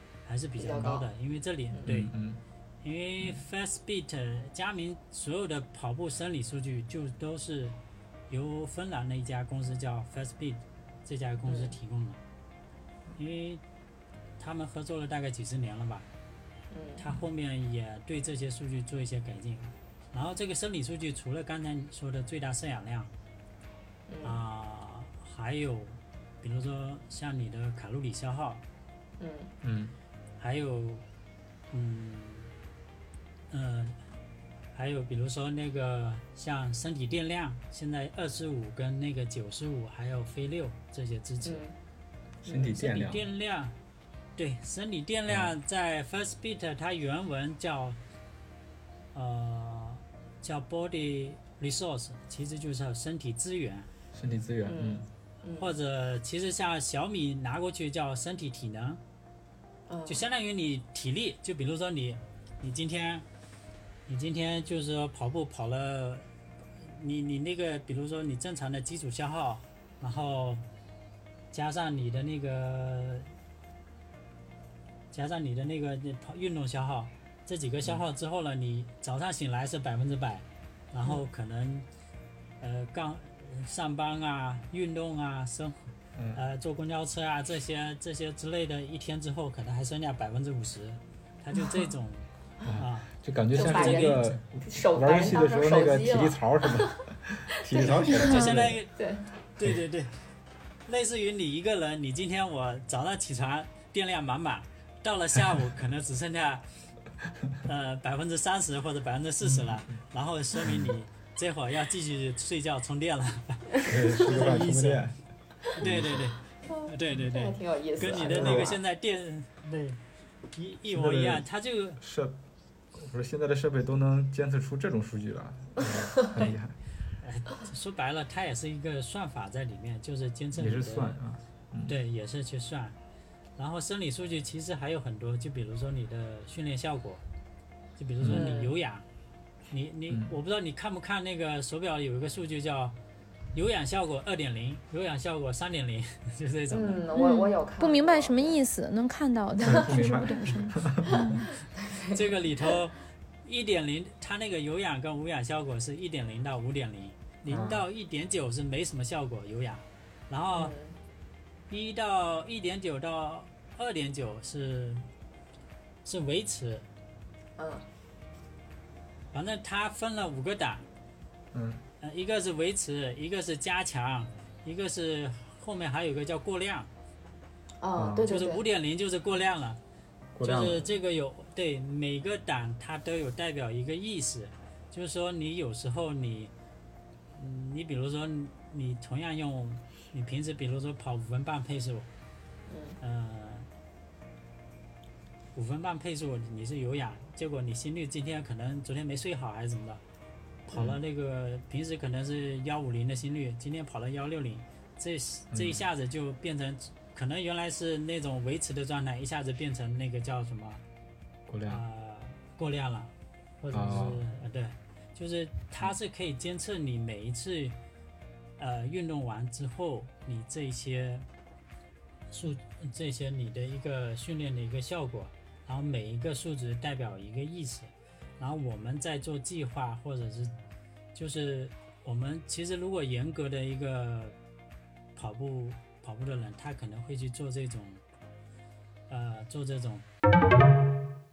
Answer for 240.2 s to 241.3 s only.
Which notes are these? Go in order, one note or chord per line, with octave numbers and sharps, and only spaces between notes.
G#2
F3
F#2
B2
C#3